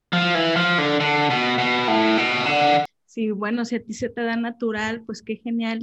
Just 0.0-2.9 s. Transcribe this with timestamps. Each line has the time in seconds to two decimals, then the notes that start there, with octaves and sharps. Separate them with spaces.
0.13 F3
0.35 E3
0.56 F3
0.78 D3
1.00 D3
1.30 B2
1.58 B2
1.88 A2
2.17 B2
2.46 D3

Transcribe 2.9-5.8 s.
si, bueno, si a ti se te da natural, pues qué genial.